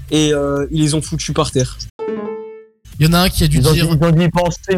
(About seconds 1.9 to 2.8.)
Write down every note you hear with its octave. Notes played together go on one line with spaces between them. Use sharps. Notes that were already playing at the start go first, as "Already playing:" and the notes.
A4
A3
G#3
A4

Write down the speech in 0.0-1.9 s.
et euh, ils les ont foutus par terre.